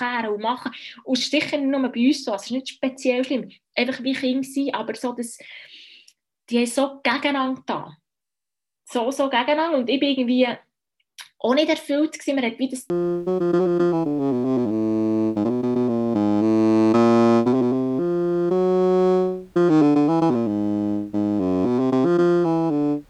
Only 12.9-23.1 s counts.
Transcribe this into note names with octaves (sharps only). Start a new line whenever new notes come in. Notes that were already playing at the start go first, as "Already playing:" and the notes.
Already playing: F3
F#3
F3
F3
F#3
F3
F3
E3
D3
C#3
B2
C3
B2
G#2
A2
G#2
A#2
B2
B2
B2
A#2
G#2
A2
A#2
B2
C3
B2
C3
F3
F#3
F3
D#3
D3
D3
E3
E3
B2
A#2
G#2
G#2
F#2
B2
C3
C3
F3
F3
E3
D3